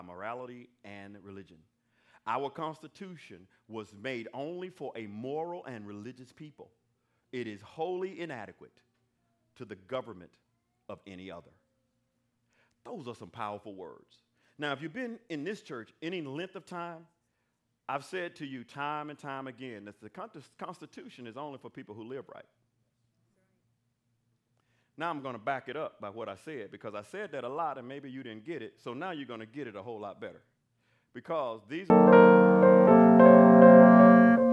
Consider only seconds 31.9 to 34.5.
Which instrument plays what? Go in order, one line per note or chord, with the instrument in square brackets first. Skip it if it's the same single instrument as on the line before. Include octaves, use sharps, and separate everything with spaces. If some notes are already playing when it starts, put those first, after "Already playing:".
Already playing: [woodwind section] D#3 F#3 A#3 [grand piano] A4
[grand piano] C5
A#4
C5
[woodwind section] C3 F#3 A#3 [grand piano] A4
[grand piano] C5
C#5
C5
C#5
[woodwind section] A#3 [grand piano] C5